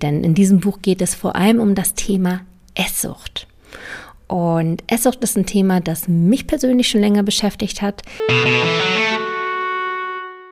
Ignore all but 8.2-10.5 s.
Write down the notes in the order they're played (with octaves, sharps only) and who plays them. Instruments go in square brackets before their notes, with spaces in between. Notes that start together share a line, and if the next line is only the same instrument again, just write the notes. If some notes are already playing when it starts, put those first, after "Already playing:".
Already playing: [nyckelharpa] A4
[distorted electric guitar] B2
B2
E3
F#3
A3
[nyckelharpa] F#4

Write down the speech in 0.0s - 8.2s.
Denn in diesem Buch geht es vor allem um das Thema Esssucht. Und Esssucht ist ein Thema, das mich persönlich schon länger beschäftigt hat.